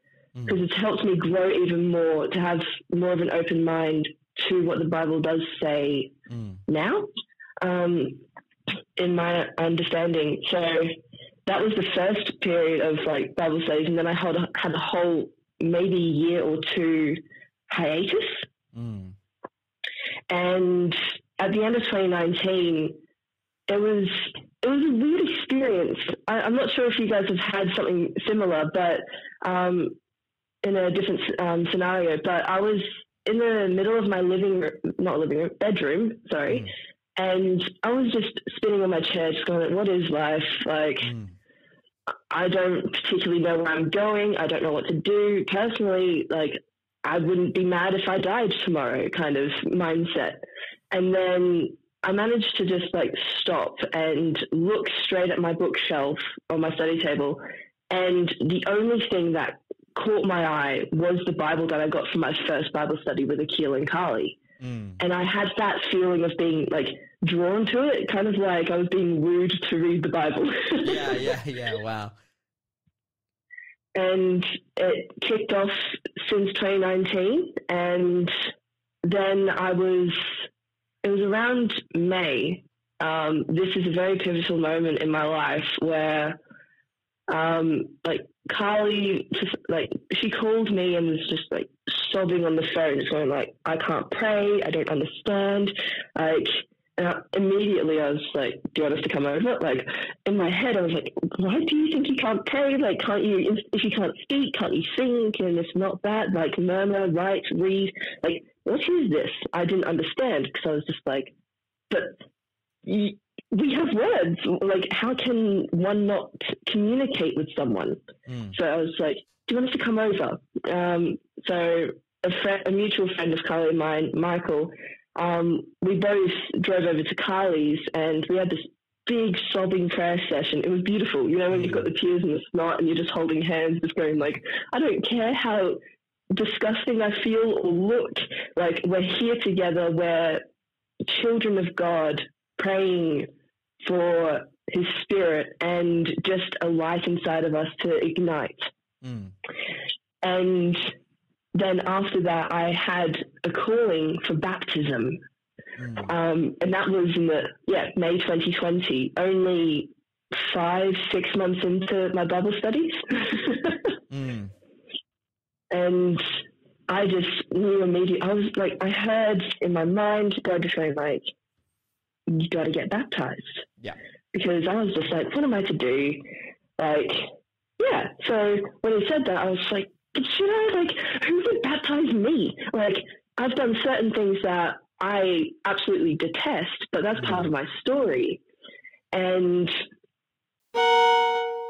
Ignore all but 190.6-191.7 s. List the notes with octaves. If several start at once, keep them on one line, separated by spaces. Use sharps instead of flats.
A#4 F#5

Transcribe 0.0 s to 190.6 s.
because it's helped me grow even more to have more of an open mind to what the Bible does say now. Um, in my understanding. So that was the first period of like Bible studies, and then I had had a whole maybe a year or two hiatus. And at the end of 2019, it was it was a weird experience. I, I'm not sure if you guys have had something similar, but um, in a different um, scenario. But I was in the middle of my living room, not living room, bedroom, sorry. And I was just spinning on my chair, just going, what is life? Like, I don't particularly know where I'm going. I don't know what to do. Personally, like, I wouldn't be mad if I died tomorrow kind of mindset. And then I managed to just like stop and look straight at my bookshelf on my study table. And the only thing that caught my eye was the Bible that I got from my first Bible study with Akil and Carly. And I had that feeling of being like drawn to it, kind of like I was being wooed to read the Bible. Yeah, yeah, yeah. Wow. and it kicked off since 2019 and then i was it was around may um, this is a very pivotal moment in my life where um, like carly just like she called me and was just like sobbing on the phone just going like i can't pray i don't understand like and I, immediately I was like, "Do you want us to come over?" Like in my head, I was like, "Why do you think you can't pray? Like, can't you? If, if you can't speak, can't you sing? And if not that, like murmur, write, read. Like, what is this?" I didn't understand because I was just like, "But y- we have words. Like, how can one not communicate with someone?" So I was like, "Do you want us to come over?" Um, so a, friend, a mutual friend of Carly and mine, Michael, um, we both drove over to Carly's and we had this big sobbing prayer session. It was beautiful. You know, when you've got the tears and the snot and you're just holding hands, just going like, I don't care how disgusting I feel or look. Like we're here together. We're children of God praying for his spirit and just a light inside of us to ignite. Hmm. And then after that, I had a calling for baptism. Hmm. Um, and that was in the, yeah, May 2020, only five, six months into my Bible studies. Hmm. And I just knew immediately, I was like, I heard in my mind, God just going like, you got to get baptized Yeah. because I was just like, what am I to do? Like, yeah. So when he said that, I was like, but should I, like, who would baptize me? Like, I've done certain things that I absolutely detest, but that's part of mm-hmm. my story. And